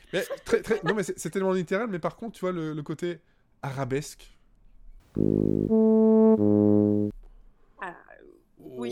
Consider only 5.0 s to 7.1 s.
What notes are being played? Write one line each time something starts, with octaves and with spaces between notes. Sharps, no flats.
G#1
A3
G#2